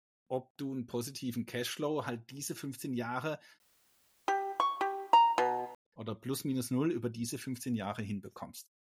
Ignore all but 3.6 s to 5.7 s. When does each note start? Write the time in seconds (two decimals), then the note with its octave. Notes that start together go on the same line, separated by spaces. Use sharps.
4.28 G4
4.60 C#6
4.81 G4
5.13 A#5
5.38 B2